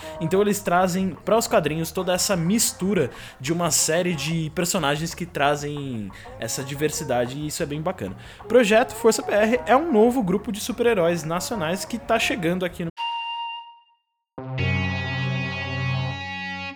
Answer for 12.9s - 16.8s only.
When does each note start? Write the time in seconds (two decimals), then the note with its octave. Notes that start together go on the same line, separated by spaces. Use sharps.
12.98 A#5
14.38 C3
14.59 F#2 C#4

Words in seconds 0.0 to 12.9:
Então eles trazem para os quadrinhos toda essa mistura de uma série de personagens que trazem essa diversidade e isso é bem bacana. Projeto Força BR é um novo grupo de super-heróis nacionais que tá chegando aqui no